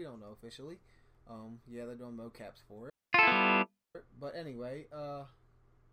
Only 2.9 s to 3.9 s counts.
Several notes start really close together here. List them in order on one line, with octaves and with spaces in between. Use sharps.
F4 A4 E4 B3 G3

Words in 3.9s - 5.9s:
it. But anyway, uh,